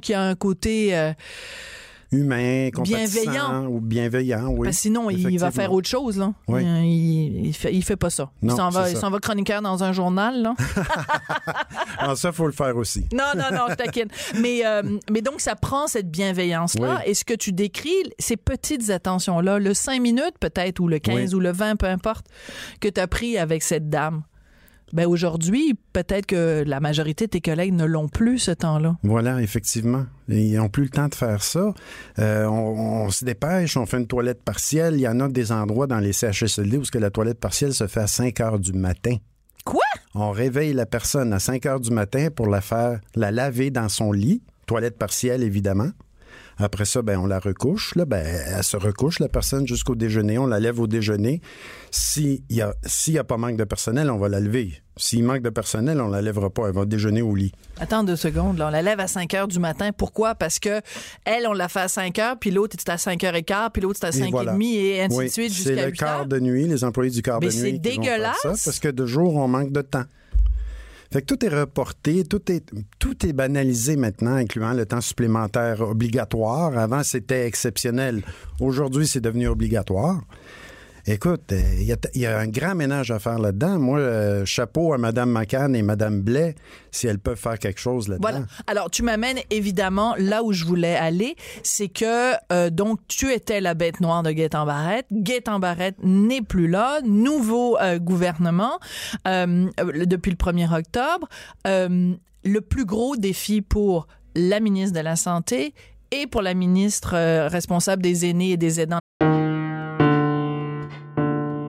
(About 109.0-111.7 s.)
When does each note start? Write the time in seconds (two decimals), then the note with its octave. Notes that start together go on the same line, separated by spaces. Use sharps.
109.21 D#3
110.00 D3
111.17 D3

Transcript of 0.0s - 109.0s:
qui a un côté euh, Humain, Bienveillant. ou bienveillant, oui. Sinon, il va faire autre chose, là. Oui. Euh, Il, il fait, il fait pas ça. Non, il s'en va, chroniqueur dans un journal, là. Ah, ça, faut le faire aussi. non, non, non, je taquine. Mais, euh, mais donc, ça prend cette bienveillance-là. Oui. Et ce que tu décris, ces petites attentions-là, le 5 minutes peut-être, ou le 15 Oui. ou le 20, peu importe, que tu as pris avec cette dame? Ben aujourd'hui, peut-être que la majorité de tes collègues ne l'ont plus ce temps-là. Voilà, effectivement. Ils n'ont plus le temps de faire ça. Euh, on, on se dépêche, on fait une toilette partielle. Il y en a des endroits dans les CHSLD où ce que la toilette partielle se fait à 5 heures du matin. Quoi? On réveille la personne à 5 heures du matin pour la faire, la laver dans son lit. Toilette partielle, évidemment. Après ça, ben, on la recouche. Là, ben, elle se recouche, la personne, jusqu'au déjeuner. On la lève au déjeuner. S'il y a, s'il y a pas manque de personnel, on va la lever. S'il manque de personnel, on la lèvera pas. Elle va déjeuner au lit. Attends deux secondes, là. On la lève à 5 heures du matin. Pourquoi? Parce que elle, on la fait à 5 heures, puis l'autre est à 5 heures et quart, puis l'autre est à 5 Et voilà. et demi, et ainsi Oui, de suite C'est jusqu'à le 8 quart heures. de nuit, les employés du quart Mais de nuit. c'est qui vont faire dégueulasse. ça, parce que de jour, on manque de temps. Fait que tout est reporté, tout est, tout est banalisé maintenant, incluant le temps supplémentaire obligatoire. Avant, c'était exceptionnel. Aujourd'hui, c'est devenu obligatoire. Écoute, euh, il y, a- il y a un grand ménage à faire là-dedans. Moi, euh, chapeau à Mme McCann et Mme Blais, si elles peuvent faire quelque chose là-dedans. Voilà. Alors, tu m'amènes évidemment là où je voulais aller, c'est que euh, donc tu étais la bête noire de Gaétan Barrette. Barrette n'est plus là. Nouveau euh, gouvernement euh, euh, depuis le 1er octobre. Euh, le plus gros défi pour la ministre de la Santé et pour la ministre euh, responsable des aînés et des aidants